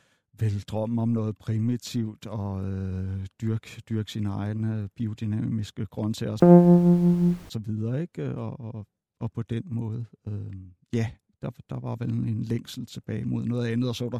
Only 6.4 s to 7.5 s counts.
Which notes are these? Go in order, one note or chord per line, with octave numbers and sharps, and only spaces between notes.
F3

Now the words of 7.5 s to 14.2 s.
så videre, ikke? Og, og, og på den måde, øh, ja, der, der var vel en længsel tilbage mod noget andet, og så var der